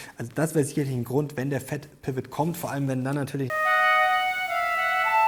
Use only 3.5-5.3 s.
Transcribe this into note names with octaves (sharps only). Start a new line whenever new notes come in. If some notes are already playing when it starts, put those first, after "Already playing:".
Already playing: D#5
F#5
E5 F5
F#5
A5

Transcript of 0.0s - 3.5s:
Also das wäre sicherlich ein Grund, wenn der Fed-Pivot kommt, vor allem wenn dann natürlich